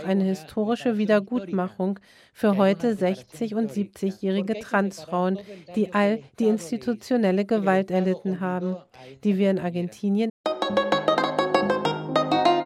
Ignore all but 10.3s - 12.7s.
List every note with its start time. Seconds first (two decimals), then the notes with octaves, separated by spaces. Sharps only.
10.46 F#4 D#5
10.62 C#5
10.69 G#3
10.77 C#5
10.92 D#3 C#5
11.08 D#5
11.16 C4 C5
11.24 C#5
11.39 F#4 C#5
11.54 C#5
11.62 G#3
11.70 C5
11.85 D#3 A#4
12.09 C4
12.16 D#5
12.32 D#4 F#4
12.45 F4